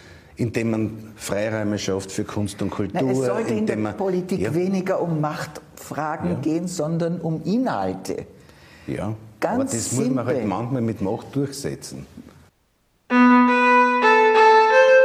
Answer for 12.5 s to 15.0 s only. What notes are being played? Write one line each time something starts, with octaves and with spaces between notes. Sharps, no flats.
B3
B4
A4
A4
C5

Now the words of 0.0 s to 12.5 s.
indem man Freiräume schafft für Kunst und Kultur. Na, es sollte in der man, Politik ja. weniger um Machtfragen ja. gehen, sondern um Inhalte. Ja, Ganz aber das simpel. muss man halt manchmal mit Macht durchsetzen.